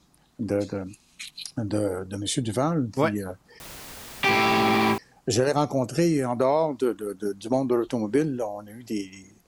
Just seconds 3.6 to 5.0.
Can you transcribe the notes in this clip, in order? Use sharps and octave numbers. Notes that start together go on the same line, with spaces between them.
A2 G4